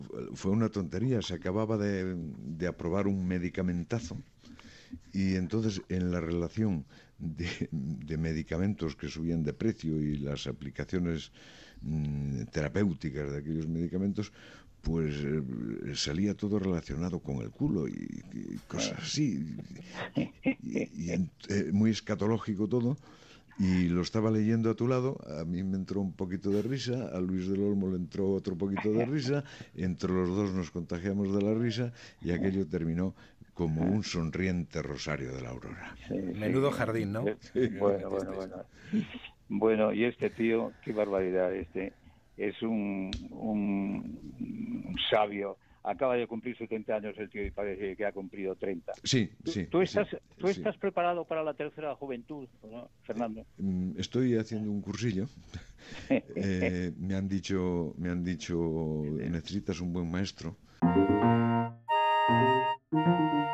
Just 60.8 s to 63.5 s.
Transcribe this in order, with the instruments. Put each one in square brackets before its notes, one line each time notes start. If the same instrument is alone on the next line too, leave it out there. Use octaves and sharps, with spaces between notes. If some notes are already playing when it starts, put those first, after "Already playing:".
[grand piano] F2 [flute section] A#4 F5 A#5
[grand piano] G2
G#2
A#2
[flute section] G#4 D#5 A#5
[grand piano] A#2
C3
[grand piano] D#3 [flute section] A#4 F5 A#5
[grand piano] F3
D#3
D3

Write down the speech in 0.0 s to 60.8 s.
fue una tontería. Se acababa de, de aprobar un medicamentazo y entonces, en la relación de, medicamentos que subían de precio y las aplicaciones mm, terapéuticas de aquellos medicamentos, pues eh, salía todo relacionado con el culo y, cosas así. Y, eh, muy escatológico todo y lo estaba leyendo a tu lado, a mí me entró un poquito de risa, a Luis del Olmo le entró otro poquito de risa, entre los dos nos contagiamos de la risa y aquello terminó como un sonriente rosario de la aurora. Menudo jardín, ¿no? bueno, bueno, bueno. Bueno, y este tío, qué barbaridad, este es un, un sabio acaba de cumplir 70 años el tío y parece que ha cumplido 30. Sí, sí. ¿Tú estás, ¿tú sí. estás preparado para la tercera juventud, ¿no, Fernando? Mm, Estoy haciendo un cursillo. Eh, me han dicho, me han dicho, necesitas un buen maestro.